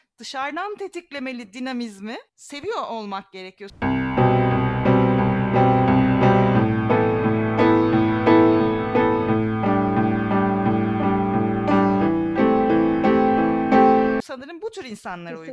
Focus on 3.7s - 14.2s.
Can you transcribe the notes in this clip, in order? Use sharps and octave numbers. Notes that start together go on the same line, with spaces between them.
C2
B2 G3 C4
C2
B2 G3 C4
C2
B2 G3 C4
C2
B2 G3 C4
A2
E3 B3 E4 A4
A2
E3 B3 E4 A4
A2
E3 B3 E4 A4
A2
E3 B3 E4 A4
A2
G3 D4
A2
G3 D4
A2
G3 D4
A2
G3 D4
E3
A3 C4 G4
E3
A3 C4 G4
E3
A3 C4 G4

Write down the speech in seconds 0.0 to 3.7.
dışarıdan tetiklemeli dinamizmi seviyor olmak gerekiyor.